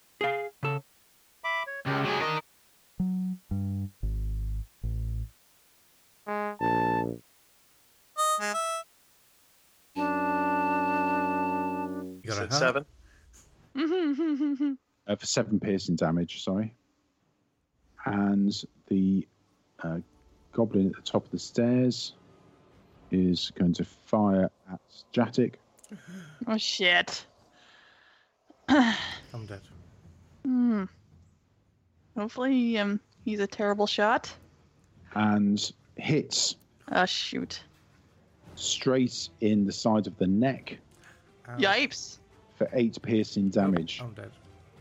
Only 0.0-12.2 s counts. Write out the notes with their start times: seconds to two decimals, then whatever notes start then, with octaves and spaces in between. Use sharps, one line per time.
0.21 G#4 F5
0.63 C#3 A4
1.44 E5 B5 D6
1.67 C#5
1.86 C#2 G#3 G4
2.04 F#3 G#4
2.20 D4 A#4 D#5
3.00 F#3
3.51 G2
4.03 G#1
4.83 A1
6.27 G#3
6.61 A#1 A5
8.18 D#5
8.41 G#3
8.54 E5
9.96 F#2 D4 A5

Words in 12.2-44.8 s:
got a heart? seven? uh, for seven piercing damage. Sorry. And the uh, goblin at the top of the stairs is going to fire at Jadek. oh shit. I'm dead. Hmm. Hopefully, um, he's a terrible shot. and hits Oh shoot. straight in the side of the neck Ow. Yipes. for eight piercing damage, I'm dead.